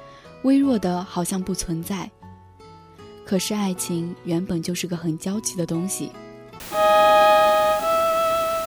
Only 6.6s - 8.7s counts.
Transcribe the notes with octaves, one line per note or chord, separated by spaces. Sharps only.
D#5 G#5
E5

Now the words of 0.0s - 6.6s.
微弱的好像不存在。可是爱情原本就是个很娇气的东西，